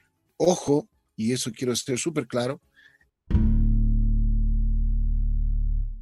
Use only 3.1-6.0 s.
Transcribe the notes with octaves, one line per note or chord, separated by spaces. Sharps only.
D1 A2